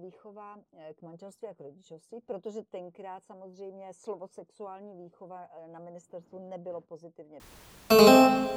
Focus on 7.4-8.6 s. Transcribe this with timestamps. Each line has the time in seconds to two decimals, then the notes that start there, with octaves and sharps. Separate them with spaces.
7.91 A3
7.99 G#3
8.07 C4